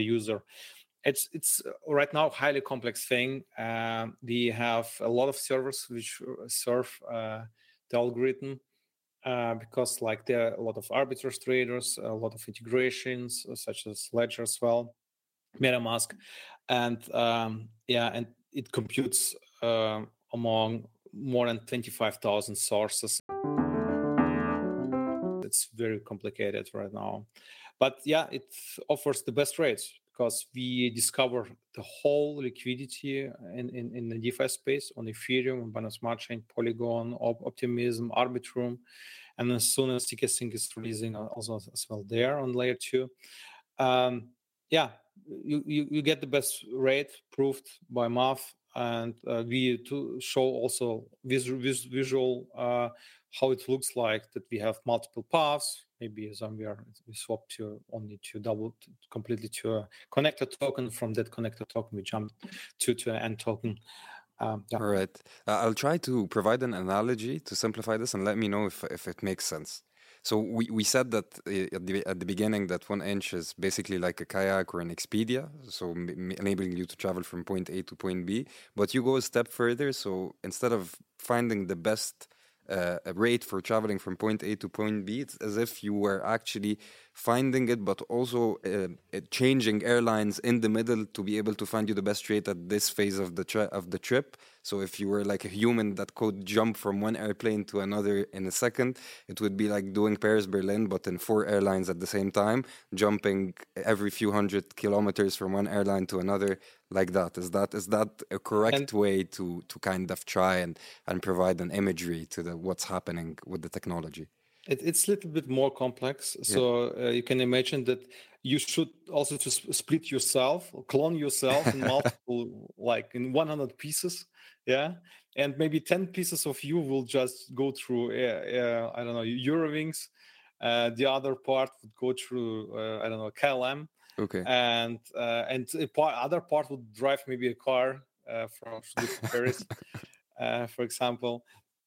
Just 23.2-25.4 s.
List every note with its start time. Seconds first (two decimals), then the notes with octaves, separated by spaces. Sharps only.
23.29 G4
23.44 D3
23.58 E2
23.73 A3
23.88 D4
24.03 D3
24.18 E2
24.33 A3
24.48 D4
24.62 F#3
24.78 C3
24.92 C4
25.07 E4
25.22 F#3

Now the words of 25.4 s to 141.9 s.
It's very complicated right now. But yeah, it offers the best rates because we discover the whole liquidity in, in, in the DeFi space on Ethereum, Binance Smart Chain, Polygon, Op- Optimism, Arbitrum. And as soon as zkSync is releasing, uh, also as well there on layer two. Um, yeah, you, you, you get the best rate proved by math and uh, we to show also visual, visual uh, how it looks like that we have multiple paths. Maybe somewhere we swap to only to double to, completely to a connector token. From that connector token we jump to to an end token. Um, yeah. all right. Uh, i'll try to provide an analogy to simplify this and let me know if, if it makes sense so we, we said that uh, at the, at the beginning that one inch is basically like a kayak or an Expedia, so enabling you to travel from point A to point B. But you go a step further. So instead of finding the best uh, rate for traveling from point A to point B, it's as if you were actually finding it, but also uh, changing airlines in the middle to be able to find you the best rate at this phase of the tri- of the trip. So if you were like a human that could jump from one airplane to another in a second, it would be like doing Paris Berlin, but in four airlines at the same time, jumping every few hundred kilometers from one airline to another like that. Is that is that a correct and way to to kind of try and and provide an imagery to the what's happening with the technology? It, it's a little bit more complex. So yeah. uh, you can imagine that you should also just split yourself, clone yourself in multiple, like in 100 pieces. Yeah. And maybe 10 pieces of you will just go through, uh, uh, I don't know, Eurowings. Uh, the other part would go through, uh, I don't know, KLM. Okay. And uh, and a part, other part would drive maybe a car from Paris, for example